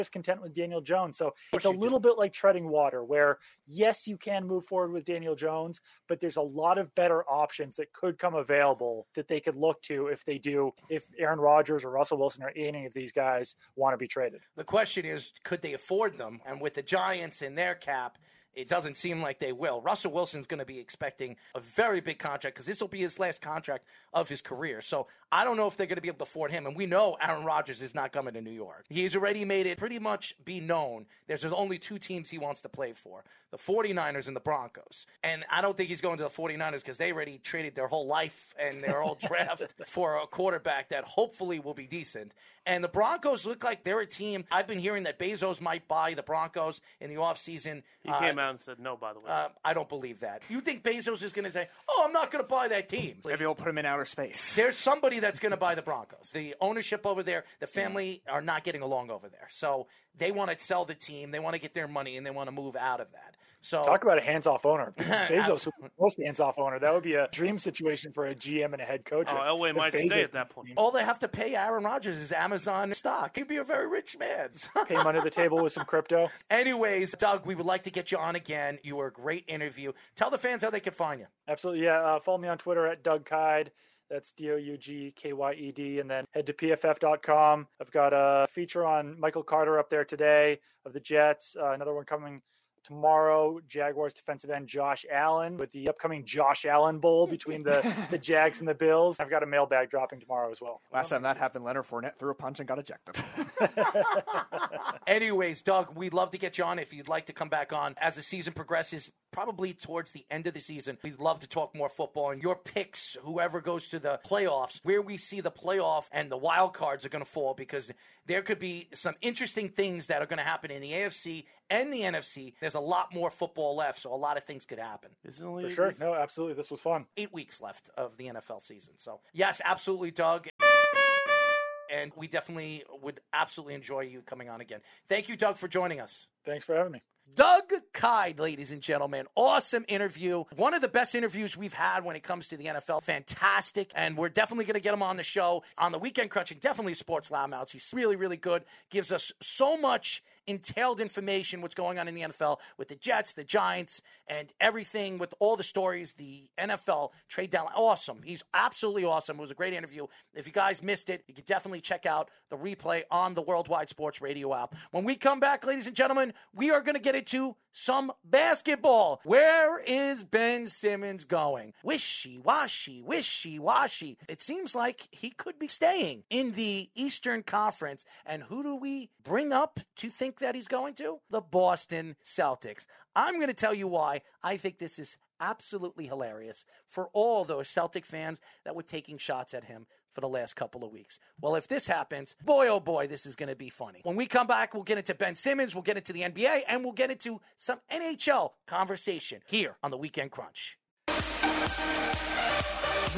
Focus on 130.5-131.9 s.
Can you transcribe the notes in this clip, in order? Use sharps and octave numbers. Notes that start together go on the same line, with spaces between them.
D5
C#5
D5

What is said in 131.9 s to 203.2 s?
And we definitely would absolutely enjoy you coming on again. Thank you, Doug, for joining us. Thanks for having me. Doug Kyed, ladies and gentlemen. Awesome interview. One of the best interviews we've had when it comes to the NFL. Fantastic. And we're definitely going to get him on the show on the weekend crunching. Definitely sports loudmouths. He's really, really good. Gives us so much entailed information what's going on in the NFL with the Jets, the Giants, and everything with all the stories, the NFL trade down. Awesome. He's absolutely awesome. It was a great interview. If you guys missed it, you can definitely check out the replay on the Worldwide Sports Radio app. When we come back, ladies and gentlemen, we are going to get into some basketball. Where is Ben Simmons going? Wishy washy, wishy washy. It seems like he could be staying in the Eastern Conference. And who do we bring up to think that he's going to? The Boston Celtics. I'm going to tell you why I think this is absolutely hilarious for all those Celtic fans that were taking shots at him for the last couple of weeks. Well, if this happens, boy, oh boy, this is going to be funny. When we come back, we'll get into Ben Simmons, we'll get into the NBA, and we'll get into some NHL conversation here on the Weekend Crunch.